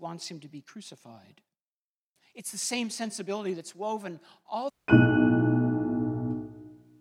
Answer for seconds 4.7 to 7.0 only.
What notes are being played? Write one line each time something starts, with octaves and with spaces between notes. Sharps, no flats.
B1 A2 F#6 D#7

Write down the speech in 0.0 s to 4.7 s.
wants him to be crucified. It's the same sensibility that's woven all